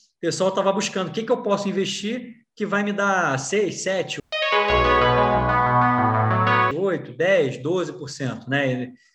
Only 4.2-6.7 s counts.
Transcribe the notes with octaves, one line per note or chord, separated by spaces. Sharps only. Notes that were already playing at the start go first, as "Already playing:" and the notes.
D#5
C#5
G#3 B4
B1 C#5
B3 C#5
B2 B4
G#3
B1
B3
B2
B3
A2
A2
F#3
B3 C#5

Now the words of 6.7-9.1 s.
8, 10, 12%, né?